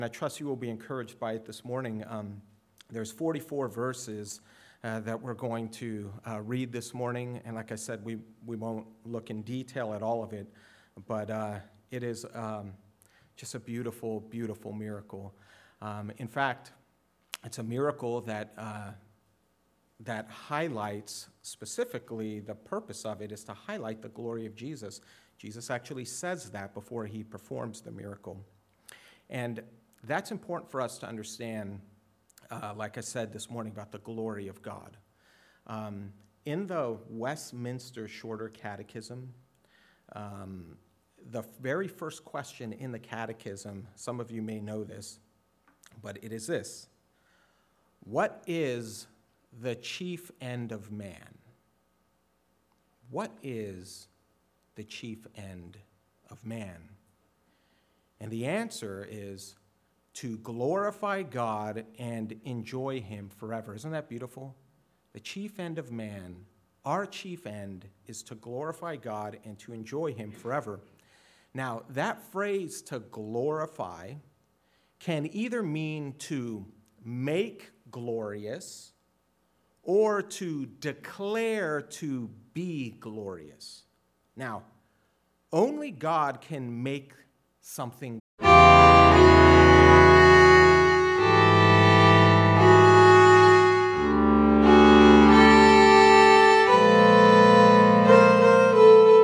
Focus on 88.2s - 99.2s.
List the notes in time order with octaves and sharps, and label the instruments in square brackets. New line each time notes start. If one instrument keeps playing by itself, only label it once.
[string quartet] E2 C#3 E3 G#3 F4 G4
F#4 G#4
G#2 E3 G3 G4 A4
F#4 G#4
D2 D3 G3
F#4 G#4
G4 A4
A#2 F3 G#3 A4 B4
A#4 C5
A#4 C5
A4 B4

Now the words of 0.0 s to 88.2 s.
I trust you will be encouraged by it this morning. Um, there's 44 verses uh, that we're going to uh, read this morning, and like I said, we, we won't look in detail at all of it, but uh, it is um, just a beautiful, beautiful miracle. Um, in fact, it's a miracle that, uh, that highlights specifically the purpose of it is to highlight the glory of Jesus. Jesus actually says that before he performs the miracle. And that's important for us to understand, uh, like I said this morning, about the glory of God. Um, in the Westminster Shorter Catechism, um, the very first question in the catechism, some of you may know this, but it is this what is the chief end of man? What is the chief end of man? And the answer is to glorify God and enjoy Him forever. Isn't that beautiful? The chief end of man, our chief end, is to glorify God and to enjoy Him forever. Now, that phrase to glorify can either mean to make glorious or to declare to be glorious. Now, only God can make something